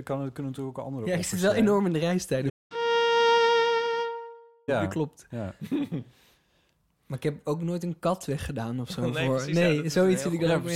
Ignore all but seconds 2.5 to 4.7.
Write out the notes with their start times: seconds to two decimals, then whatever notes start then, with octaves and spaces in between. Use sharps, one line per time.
2.77 A#4